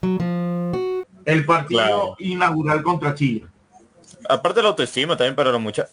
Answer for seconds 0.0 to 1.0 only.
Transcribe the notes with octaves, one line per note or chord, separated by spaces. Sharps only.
F#3
F3
F#4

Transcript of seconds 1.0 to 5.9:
El partido inaugural contra Chile. Aparte la autoestima también para los muchachos.